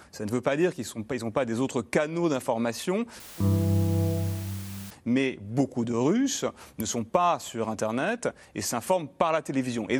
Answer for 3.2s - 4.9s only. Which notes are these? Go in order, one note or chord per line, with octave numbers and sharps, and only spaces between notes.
G2 E3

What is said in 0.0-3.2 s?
Ça ne veut pas dire qu'ils n'ont pas des autres canaux d'information,